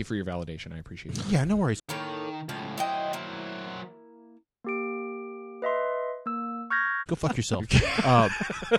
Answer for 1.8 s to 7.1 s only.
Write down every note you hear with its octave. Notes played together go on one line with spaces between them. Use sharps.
A2 D#3 A#3 C#5
C#2 A2 F3 F5
F#3 E4 C5 D#5 G5
A#3 E4
A#3 G4 D7
B4 D#5 E5 C6
A#3 E6
C#6 F6 G6 G#6 A#6